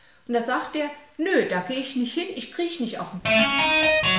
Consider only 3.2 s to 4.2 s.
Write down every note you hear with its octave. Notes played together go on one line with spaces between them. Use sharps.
A3
C#4
D#4
D#5
F#3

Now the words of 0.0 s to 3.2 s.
Und da sagt er, nö, da gehe ich nicht hin, ich kriege nicht auf dem